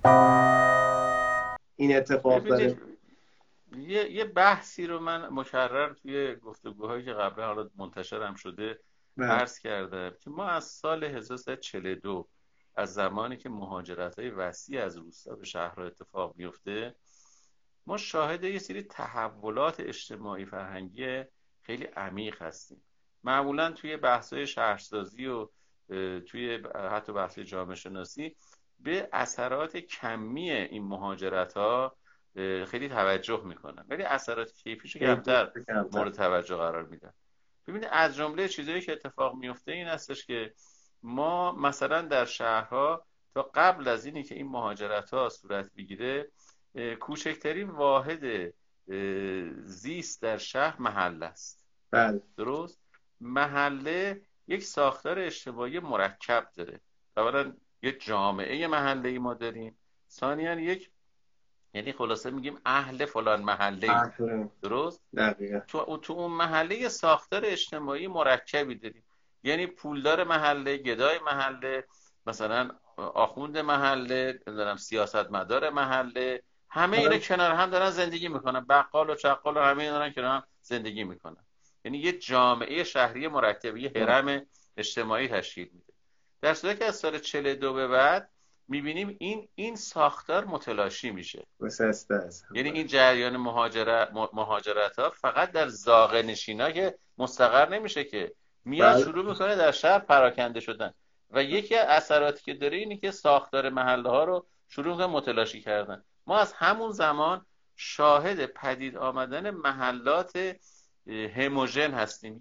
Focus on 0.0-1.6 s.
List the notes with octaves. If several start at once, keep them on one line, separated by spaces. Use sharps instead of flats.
C3 D#5 F#5 B5 D6